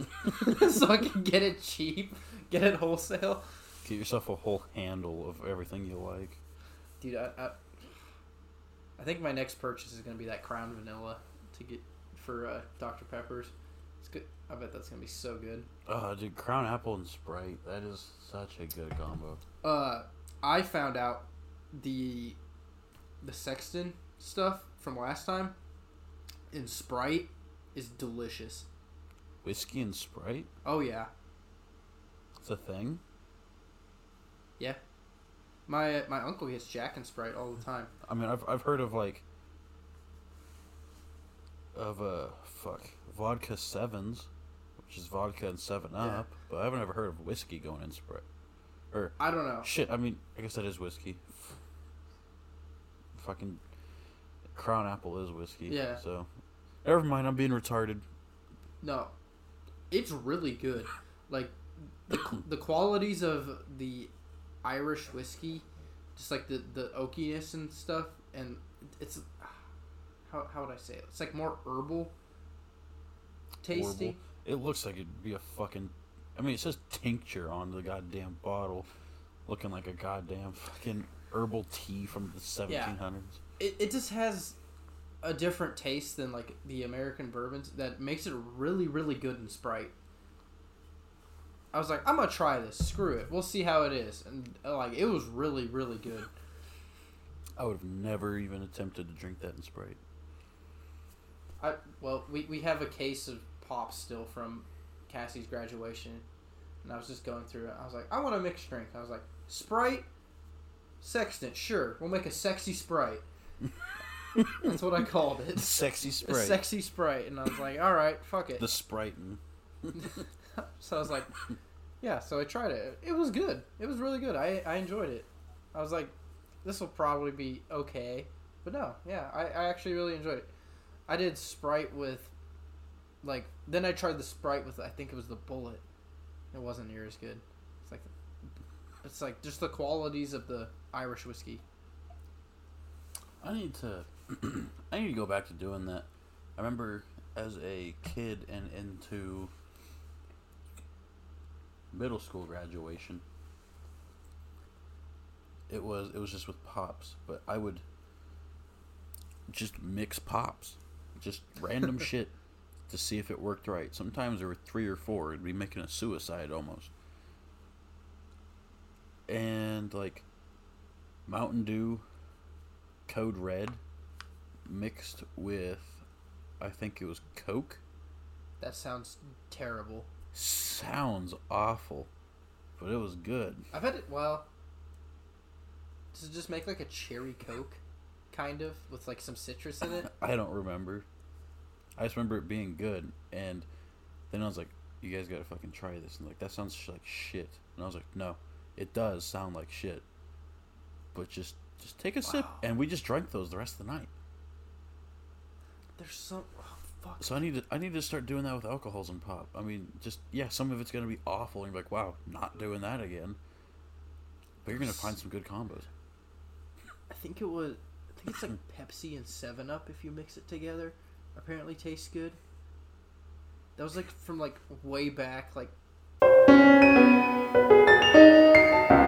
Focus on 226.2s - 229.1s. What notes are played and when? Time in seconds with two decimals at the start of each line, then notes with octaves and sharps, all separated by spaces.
226.22 C5
226.48 C#4
226.82 D#7
226.96 B3
227.55 B4
227.70 G#4
227.87 A6
228.02 F7
228.14 D#4
228.55 C7
228.72 A5
228.90 C#2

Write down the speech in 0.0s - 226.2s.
so I can get it cheap, get it wholesale. Get yourself a whole handle of everything you like. Dude, I, I, I think my next purchase is gonna be that Crown Vanilla to get for uh, Dr Peppers. It's good. I bet that's gonna be so good. Oh, dude, Crown Apple and Sprite. That is such a good combo. Uh, I found out the the Sexton stuff from last time in Sprite is delicious. Whiskey and Sprite? Oh yeah, It's a thing? yeah. My my uncle gets Jack and Sprite all the time. I mean, I've, I've heard of, like, of, uh, fuck, vodka sevens, which is vodka and 7 Yeah. Up, but I haven't ever heard of whiskey going in Sprite. Or, I don't know. shit, I mean, I guess that is whiskey. Fucking Crown Apple is whiskey. Yeah. So, never mind, I'm being retarded. No, it's really good. Like the the qualities of the Irish whiskey, just like the the oakiness and stuff, and it's how how would I say it? It's like more herbal tasty. It looks like it'd be a fucking. I mean, it says tincture on the goddamn bottle, looking like a goddamn fucking herbal tea from the 1700s. It it just has a different taste than like the American bourbons that makes it really really good in Sprite. I was like, I'm gonna try this. Screw it. We'll see how it is. And uh, like, it was really really good. I would have never even attempted to drink that in Sprite. I well, we we have a case of pops still from Cassie's graduation, and I was just going through it. I was like, I want a mixed drink. I was like, Sprite, Sexton, sure, we'll make a sexy Sprite. That's what I called it. Sexy A Sprite. sexy Sprite, and I was like, all right, fuck it. the Spriting. so I was like, yeah. So I tried it. It was good. It was really good. I I enjoyed it. I was like, this will probably be okay, but no, yeah, I I actually really enjoyed it. I did Sprite with, like, then I tried the Sprite with I think it was the Bulleit. It wasn't near as good. It's like, it's like just the qualities of the Irish whiskey. I need to. I need to go back to doing that. I remember as a kid and into middle school graduation. It was it was just with pops, but I would just mix pops, just random shit to see if it worked right. Sometimes there were three or four. It'd be making a suicide almost. And like Mountain Dew, Code Red, mixed with, I think it was Coke. That sounds terrible. Sounds awful, but it was good. I bet it. Well, does it just make like a cherry Coke, kind of, with like some citrus in it? I don't remember. I just remember it being good, and then I was like, "You guys gotta fucking try this." And like, that sounds sh- like shit. And I was like, "No, it does sound like shit." But just just take a sip, and we just drank those the rest of the night. There's some. Oh, fuck. So I need to I need to start doing that with alcohols and pop. I mean, just yeah, some of it's gonna be awful, and you're like, "Wow, not doing that again." But you're gonna find some good combos. I think it was. I think it's like Pepsi and Seven Up if you mix it together. Apparently tastes good. That was like from like way back, like